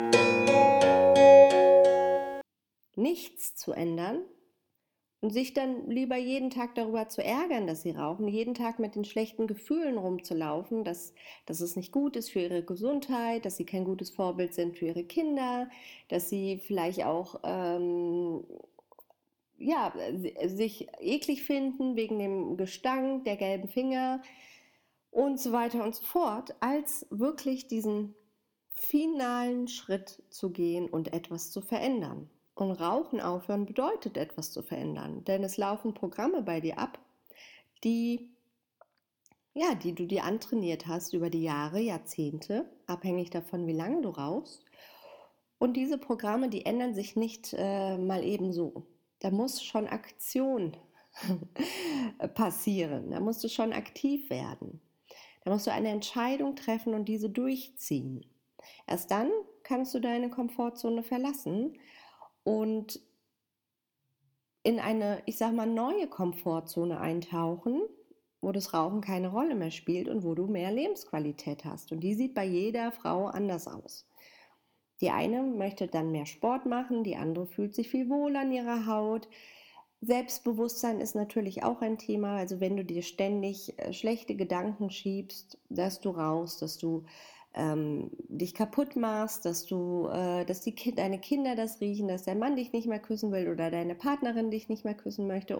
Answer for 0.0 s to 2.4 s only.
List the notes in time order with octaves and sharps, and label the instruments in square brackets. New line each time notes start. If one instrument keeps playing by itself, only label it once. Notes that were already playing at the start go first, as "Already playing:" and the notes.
Already playing: [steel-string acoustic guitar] A#2
G#2 B4
C#4
F#2
C#4
F#2
C#4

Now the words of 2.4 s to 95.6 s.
nichts zu ändern und sich dann lieber jeden Tag darüber zu ärgern, dass sie rauchen, jeden Tag mit den schlechten Gefühlen rumzulaufen, dass, dass es nicht gut ist für ihre Gesundheit, dass sie kein gutes Vorbild sind für ihre Kinder, dass sie vielleicht auch ähm, ja, sich eklig finden wegen dem Gestank der gelben Finger und so weiter und so fort, als wirklich diesen finalen Schritt zu gehen und etwas zu verändern. Und Rauchen aufhören bedeutet etwas zu verändern, denn es laufen Programme bei dir ab, die ja, die du dir antrainiert hast über die Jahre, Jahrzehnte, abhängig davon, wie lange du rauchst. Und diese Programme, die ändern sich nicht äh, mal eben so. Da muss schon Aktion passieren. Da musst du schon aktiv werden. Da musst du eine Entscheidung treffen und diese durchziehen. Erst dann kannst du deine Komfortzone verlassen und in eine, ich sag mal, neue Komfortzone eintauchen, wo das Rauchen keine Rolle mehr spielt und wo du mehr Lebensqualität hast. Und die sieht bei jeder Frau anders aus. Die eine möchte dann mehr Sport machen, die andere fühlt sich viel wohl an ihrer Haut. Selbstbewusstsein ist natürlich auch ein Thema. Also wenn du dir ständig äh, schlechte Gedanken schiebst, dass du rauchst, dass du ähm, dich kaputt machst, dass du, äh, dass die kind, deine Kinder das riechen, dass der Mann dich nicht mehr küssen will oder deine Partnerin dich nicht mehr küssen möchte